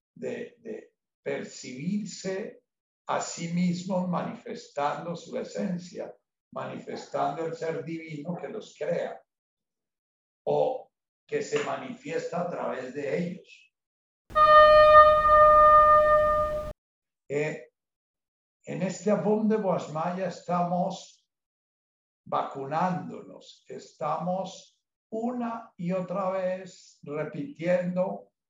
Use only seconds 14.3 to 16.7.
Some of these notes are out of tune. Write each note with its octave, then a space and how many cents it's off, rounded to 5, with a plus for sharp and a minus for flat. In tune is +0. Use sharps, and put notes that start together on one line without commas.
D#5 -35
D#5 -45